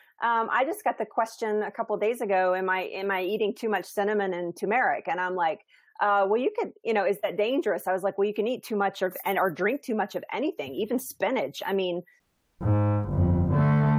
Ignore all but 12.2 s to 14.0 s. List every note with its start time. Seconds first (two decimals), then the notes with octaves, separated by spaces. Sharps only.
12.63 G#2
13.09 G1 F2
13.51 D3 A3